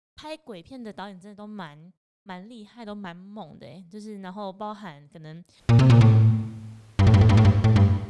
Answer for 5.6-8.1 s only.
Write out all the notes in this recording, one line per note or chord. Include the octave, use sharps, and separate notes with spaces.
A#2
C3
A#2
A2
G2
A2
G2
A2
G2
A2
G2
A2
G2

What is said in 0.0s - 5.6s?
拍鬼片的导演真的都蛮蛮厉害，都蛮猛的。就是然后包含可能